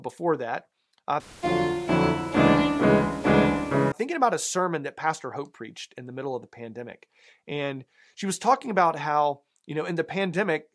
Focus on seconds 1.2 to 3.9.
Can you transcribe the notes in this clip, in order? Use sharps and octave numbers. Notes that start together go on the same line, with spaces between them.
F2 D3 F#3 F4
F2 D3 F#3 E4
D2 C#3 E3 G#3 D4
D2 C#3 E3 G#3
D2 C#3 E3 G#3 D4
C#3 E3 G#3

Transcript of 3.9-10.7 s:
thinking about a sermon that Pastor Hope preached in the middle of the pandemic. And she was talking about how, you know, in the pandemic,